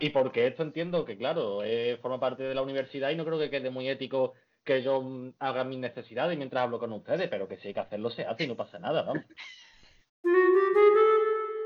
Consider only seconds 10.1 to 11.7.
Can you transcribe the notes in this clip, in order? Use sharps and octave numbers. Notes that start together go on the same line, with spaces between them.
F4
F#4
G4
G#4
A4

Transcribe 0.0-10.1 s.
Y porque esto entiendo que, claro, eh, forma parte de la universidad y no creo que quede muy ético que yo mm, haga mis necesidades mientras hablo con ustedes, pero que si hay que hacerlo se hace y no pasa nada, vamos.